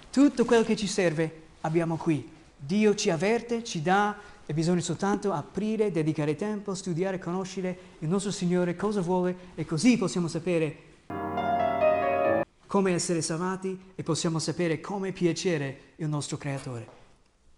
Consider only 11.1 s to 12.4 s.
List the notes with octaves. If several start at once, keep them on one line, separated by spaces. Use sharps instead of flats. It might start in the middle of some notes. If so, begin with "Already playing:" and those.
Already playing: F#2 D#3 G3 A#3 F5
F5
E5
D#5
C#5
A2 E3 D5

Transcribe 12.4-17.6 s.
come essere salvati e possiamo sapere come piacere il nostro Creatore.